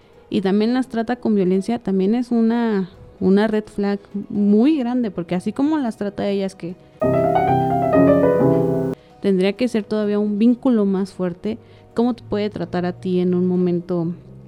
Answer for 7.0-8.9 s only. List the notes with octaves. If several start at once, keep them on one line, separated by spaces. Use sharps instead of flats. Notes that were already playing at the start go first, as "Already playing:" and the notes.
C2 C3 E3 D#5
E5
F5
F#5
C2 C3 E3 G5
F5
E5
F#2 C#3 F3 D#5
D5
B4
C#2 C3 E3